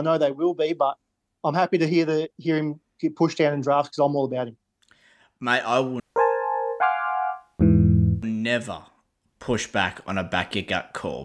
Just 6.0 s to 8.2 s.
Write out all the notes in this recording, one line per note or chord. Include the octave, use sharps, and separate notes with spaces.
A#4 C5 G#5 A5
F5 F#5 G#5 C6 D6 F6
E2 G#2 E3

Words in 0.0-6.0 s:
I know they will be. But I'm happy to hear the hear him get pushed down in drafts because I'm all about him. Mate, I will